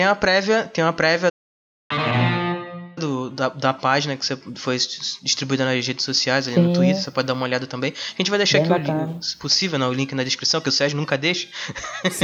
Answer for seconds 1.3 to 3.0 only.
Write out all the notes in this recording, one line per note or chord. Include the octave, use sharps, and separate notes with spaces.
D3
D#3
A#2
B2
F3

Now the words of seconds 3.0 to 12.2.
do, da, da página que você foi dis- distribuída nas redes sociais, ali no. Twitter, você pode dar uma olhada também. A gente vai deixar Bem aqui, o bacana. link, se possível, né, o link na descrição, que o Sérgio nunca deixa, Se